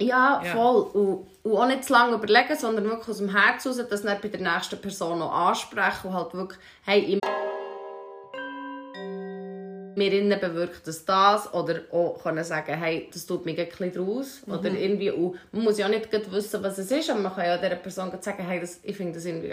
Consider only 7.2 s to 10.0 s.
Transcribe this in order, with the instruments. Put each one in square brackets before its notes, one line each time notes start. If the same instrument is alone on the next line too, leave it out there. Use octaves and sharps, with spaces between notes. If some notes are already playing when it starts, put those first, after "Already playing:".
[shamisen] G#3 A#5 [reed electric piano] G4 B5 G#6 [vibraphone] A#4 C#5 G5
[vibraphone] C#4 B5 [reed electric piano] C5 G6
[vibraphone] F#3 G4 D5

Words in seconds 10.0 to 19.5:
mir innen bewirkt das das oder auch können sagen, hey, das tut mir ein bisschen draus oder irgendwie, und man muss ja nicht gleich wissen, was es ist, aber man kann ja dieser Person sagen, hey, das, ich finde das irgendwie